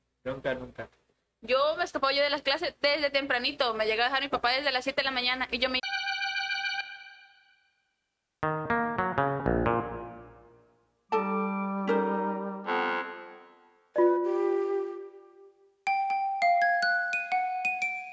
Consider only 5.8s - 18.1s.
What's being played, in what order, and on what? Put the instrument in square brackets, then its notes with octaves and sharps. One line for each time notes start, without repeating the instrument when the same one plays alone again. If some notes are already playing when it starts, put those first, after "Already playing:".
[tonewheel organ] G5 F#6
[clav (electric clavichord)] D#3
A#3
F#3
C#3
A#1
A#2
[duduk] G3 [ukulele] D#4 A4 A5 [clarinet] D6
[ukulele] C#4 A#4 C5 [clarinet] D#4
[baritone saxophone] F2 [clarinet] B3
[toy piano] F4 D5 [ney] B4
[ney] G4
[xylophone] G5
G5
F5
G#6
F#6
D#7
F#5
D#7
D7